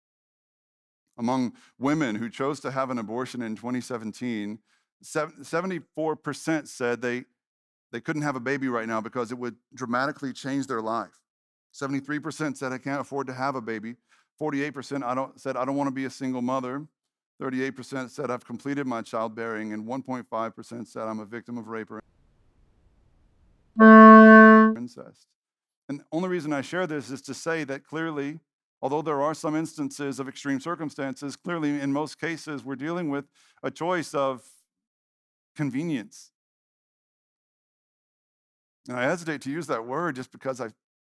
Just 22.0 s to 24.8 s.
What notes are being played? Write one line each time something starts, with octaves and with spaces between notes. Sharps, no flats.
A3